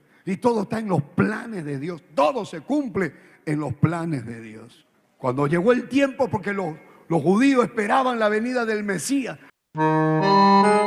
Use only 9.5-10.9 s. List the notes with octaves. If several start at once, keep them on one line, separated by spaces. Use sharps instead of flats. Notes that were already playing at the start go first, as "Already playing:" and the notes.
D#3
G3
G#3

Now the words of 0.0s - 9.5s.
Y todo está en los planes de Dios. Todo se cumple en los planes de Dios. Cuando llegó el tiempo, porque los, judíos esperaban la venida del Mesías,